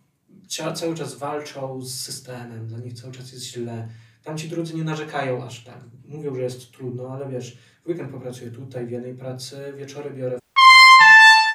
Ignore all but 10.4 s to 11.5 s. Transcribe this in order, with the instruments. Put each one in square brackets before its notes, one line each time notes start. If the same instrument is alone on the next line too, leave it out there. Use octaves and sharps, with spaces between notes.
[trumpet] C6
A5